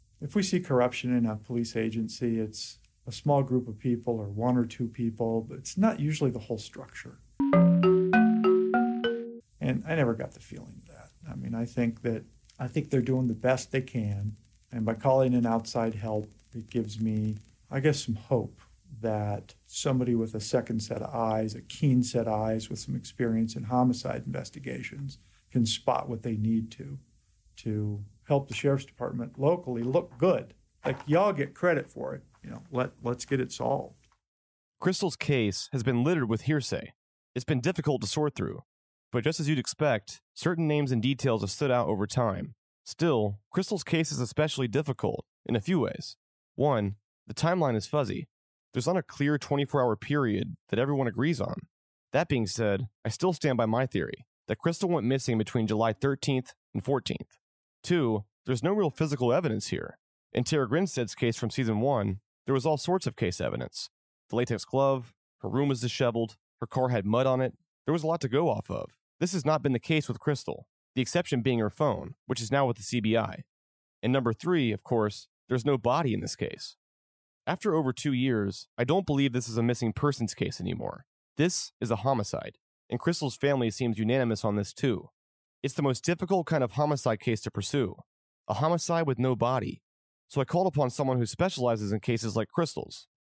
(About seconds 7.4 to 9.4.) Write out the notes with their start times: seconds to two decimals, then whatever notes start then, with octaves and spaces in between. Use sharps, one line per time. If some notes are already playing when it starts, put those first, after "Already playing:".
Already playing: C#4
7.53 F3
7.83 F#4
8.13 A3
8.44 F#4
8.74 A#3
9.04 A#4